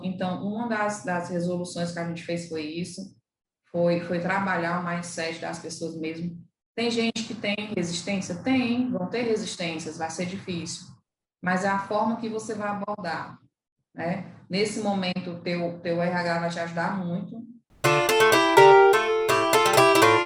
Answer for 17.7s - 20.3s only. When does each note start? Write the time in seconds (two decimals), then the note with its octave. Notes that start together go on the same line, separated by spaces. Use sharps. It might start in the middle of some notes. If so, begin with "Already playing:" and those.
17.84 D3 D4 F4
18.09 F4 A4
18.20 A3
18.32 E4 G4
18.57 D3 G4 A#4
18.93 A3 F4 A4
19.29 A2 E4 G4
19.53 F4 A4
19.66 G3
19.73 A4
19.77 E4 G4
19.95 E4
20.02 A2 D4 F4